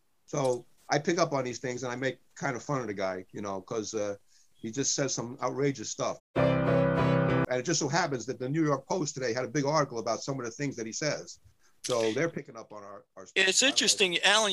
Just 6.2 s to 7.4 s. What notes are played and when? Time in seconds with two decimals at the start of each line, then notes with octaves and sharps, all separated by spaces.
6.36 C2 C3 E3 C5 D5
6.66 C2 C3 E3 B4 C#5
6.96 C2 C3 E3 B4 C#5
7.28 C3 E3